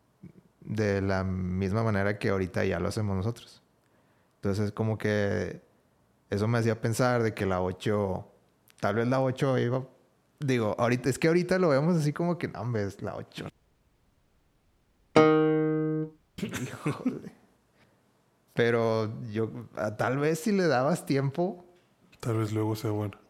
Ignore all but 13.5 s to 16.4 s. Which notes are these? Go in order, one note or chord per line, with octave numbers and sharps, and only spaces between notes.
D#3